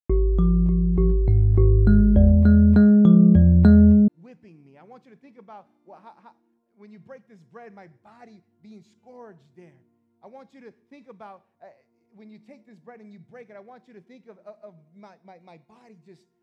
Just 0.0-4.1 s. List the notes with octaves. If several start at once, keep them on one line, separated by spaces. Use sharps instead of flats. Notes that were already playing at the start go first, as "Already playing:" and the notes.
G#1
F3
G#1
G#1
G#2
G#1
G#3
E2
G#3
G#3
F3
E2
G#3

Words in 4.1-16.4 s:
whipping me. I want you to think about well, how, how, when you break this bread, my body being scourged there. I want you to think about uh, when you take this bread and you break it, I want you to think of, of, my, my, my body just